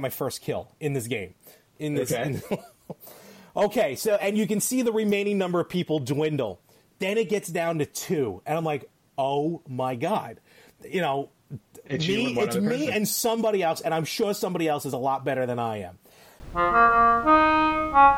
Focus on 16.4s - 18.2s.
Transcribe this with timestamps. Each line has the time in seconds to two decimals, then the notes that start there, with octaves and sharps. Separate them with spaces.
16.56 F3
16.73 A#3
16.91 A#3
17.25 D#4
17.94 C#4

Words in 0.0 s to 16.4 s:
my first kill in this game. In this. Okay. in- okay, so, and you can see the remaining number of people dwindle. Then it gets down to two, and I'm like, oh my god. You know, It's me, and it's me person. and somebody else, and I'm sure somebody else is a lot better than I am.